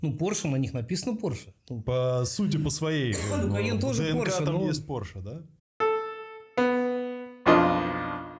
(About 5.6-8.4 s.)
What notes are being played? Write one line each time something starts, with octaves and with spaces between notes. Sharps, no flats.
A4
B3
B1 F2 D4 F4 D#5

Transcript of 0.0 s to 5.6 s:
Ну, Porsche, на них написано Porsche. Ну, по сути, по своей. Ну, Cayenne тоже Porsche. там есть Porsche, да?